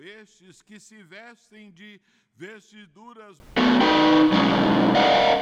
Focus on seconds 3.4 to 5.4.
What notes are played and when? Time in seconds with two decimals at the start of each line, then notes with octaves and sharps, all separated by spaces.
3.57 A3 B3 F#4 A4
3.81 D#4 B4 G5
4.32 B2 F#3 G#3 C#4 D#4 E4
4.95 A#4 D5 D#5 F5 F#5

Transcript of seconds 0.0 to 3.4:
Estes que se vestem de vestiduras